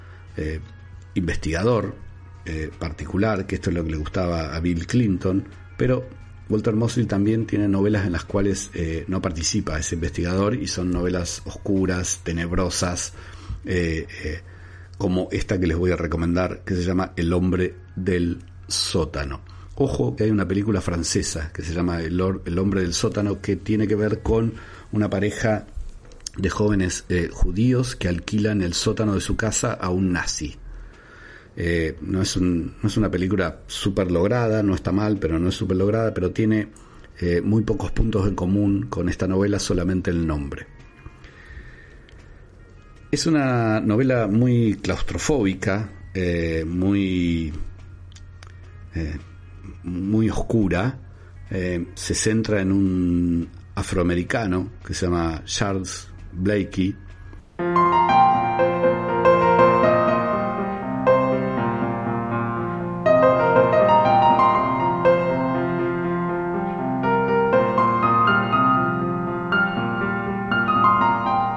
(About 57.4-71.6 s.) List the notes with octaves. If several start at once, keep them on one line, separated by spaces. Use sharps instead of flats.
F3
C6
F3
A#5
A#2 G5
A#2
F3 C5
A#2 C5
F3 A#4
C5
F3
A#4
A#2 C5
A#2 D#5
A#2 D#5
G3
G3
C3
C3 C5
G3
A#2
A#2
A#2
A#2
F3
F3
C3 D#5
C5
F3
A#4
A#2 C5
D#5
G3
A#5
A#2 G5
A#5
A#2
C6
C3 C6
F3 A#5
F3 C5
C3
F3
F3
F3
F3
G3
C3
G3 A#4
G3 A#4
A#2 C5
A#2 C6
A#2 D#6
G3 F6
C3 D#6
F3
F3
F3
G3 F6
A#2
G3
G3
A#2 F6
D#6
A#2
C6
A#2 A#5
A#2 G5